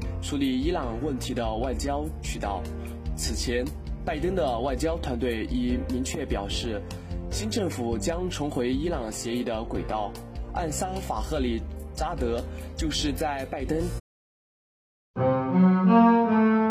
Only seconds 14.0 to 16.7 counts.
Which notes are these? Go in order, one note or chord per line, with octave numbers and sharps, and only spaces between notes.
C3
F#3
A#3
A3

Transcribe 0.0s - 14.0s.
处理伊朗问题的外交渠道。此前，拜登的外交团队已明确表示，新政府将重回伊朗协议的轨道。暗杀法赫里扎德就是在拜登